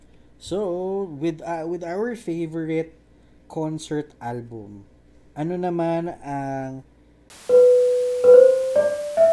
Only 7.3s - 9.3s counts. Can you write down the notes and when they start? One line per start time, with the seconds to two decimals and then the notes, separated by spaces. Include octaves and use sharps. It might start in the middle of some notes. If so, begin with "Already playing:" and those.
7.49 B4
8.24 B4
8.34 C5
8.76 D5
9.17 E5